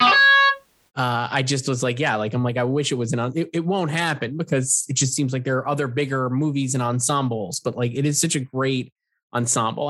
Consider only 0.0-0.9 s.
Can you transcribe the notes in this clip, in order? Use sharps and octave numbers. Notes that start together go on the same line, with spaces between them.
B3
G4
C#5